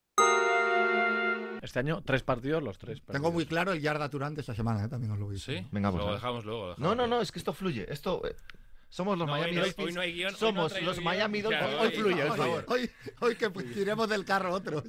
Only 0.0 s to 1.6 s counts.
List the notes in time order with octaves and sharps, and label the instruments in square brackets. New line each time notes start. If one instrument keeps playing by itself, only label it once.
[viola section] A3 F#4 [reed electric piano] G4 A#4 A#5 [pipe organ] F5 [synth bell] D#6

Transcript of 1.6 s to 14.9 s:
Este año tres partidos, los tres. Tengo perdidos. muy claro el yarda Turán de esta semana, eh, también os lo voy a decir. Sí, Venga, pues, lo dejamos luego. lo No, dejamos no, luego. no, es que esto fluye. Esto. Somos los No, hoy Miami no hoy no hay guion, hoy no somos ha traído los guion. Miami Claro, Dolphins. Hoy hoy- fluye, por favor. Hoy, hoy que pues, tiremos del carro otros.